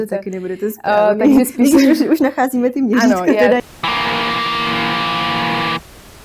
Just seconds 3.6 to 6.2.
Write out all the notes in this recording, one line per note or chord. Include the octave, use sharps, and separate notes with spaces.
E3 A#3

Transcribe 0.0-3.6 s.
Tak to taky nebude to správný. Uh, takže spíš už, už nacházíme ty měřítka, ano, je, teda, tak...